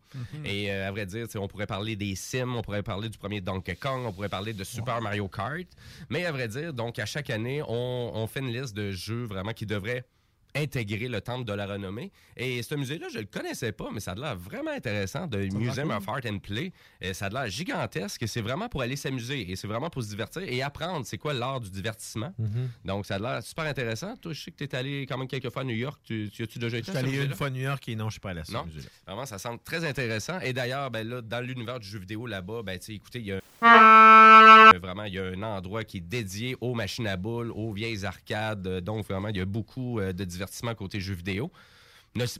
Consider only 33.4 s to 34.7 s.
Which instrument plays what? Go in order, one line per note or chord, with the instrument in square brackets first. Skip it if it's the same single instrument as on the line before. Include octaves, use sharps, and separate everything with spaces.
[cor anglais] A#3
A3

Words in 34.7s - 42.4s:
un- vraiment y a un endroit qui est dédié aux machines à boules, aux vieilles arcades. Euh, Donc, vraiment, il y a beaucoup euh, de divertissement côté jeux vidéo.